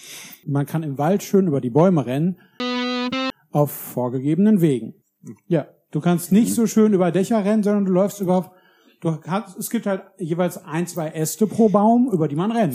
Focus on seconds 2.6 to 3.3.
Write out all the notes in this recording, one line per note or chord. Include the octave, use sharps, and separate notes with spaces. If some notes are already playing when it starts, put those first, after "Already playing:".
Already playing: B3
C4